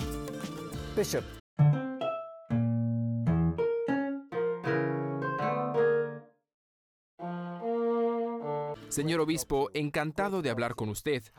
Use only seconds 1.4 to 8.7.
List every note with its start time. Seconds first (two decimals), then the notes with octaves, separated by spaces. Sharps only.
1.59 D3
1.73 C4
2.01 E5
2.50 A#2
3.27 E2
3.58 A#4
3.88 C#4
4.32 F3 A#4
4.64 C#3 E3 C#4 A#4
5.22 C5
5.38 D3 A3 B3
5.74 A#3 G#4 A#4
7.21 F3
7.62 A#3
8.41 D3